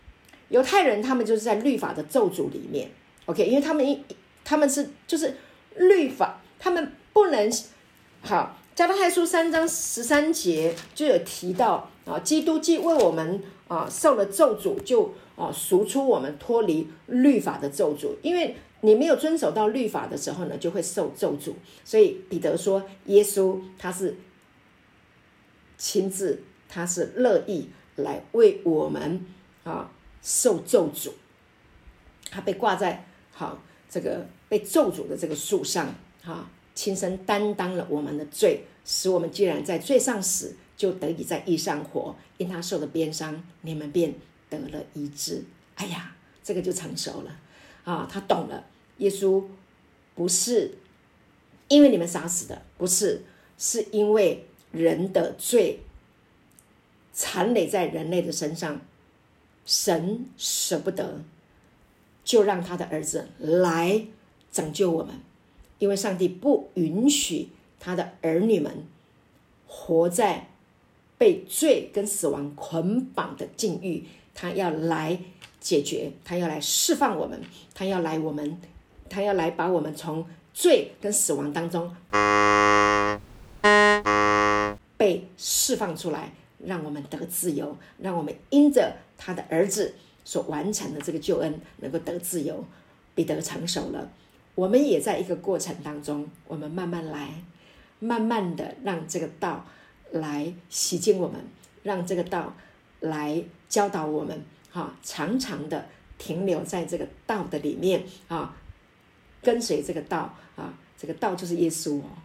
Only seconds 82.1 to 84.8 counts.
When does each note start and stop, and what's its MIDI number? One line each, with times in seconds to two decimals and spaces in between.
82.14 83.11 44
83.64 83.96 56
84.06 84.69 44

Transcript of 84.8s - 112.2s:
被释放出来，让我们得自由，让我们因着他的儿子所完成的这个救恩，能够得自由。彼得成熟了，我们也在一个过程当中，我们慢慢来，慢慢的让这个道来洗净我们，让这个道来教导我们，哈，常常的停留在这个道的里面啊，跟随这个道啊，这个道就是耶稣哦，